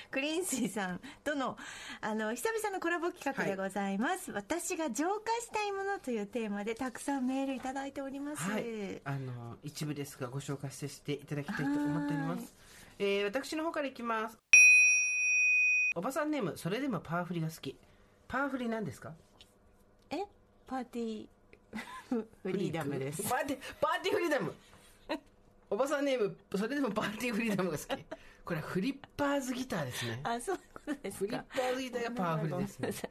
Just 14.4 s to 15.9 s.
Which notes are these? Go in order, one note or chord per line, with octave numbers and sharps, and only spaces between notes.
D#7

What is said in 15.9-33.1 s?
おばさんネームそれでもパワフリが好き。パワフリなんですか？えパーティー フリーダムです。パーティーパーティーフリーダムおばさんネームそれでもパーティーフリーダムが好きこれはフリッパーズギターですねあ、そういうことですか。フリッパーズギターがパワフルですね。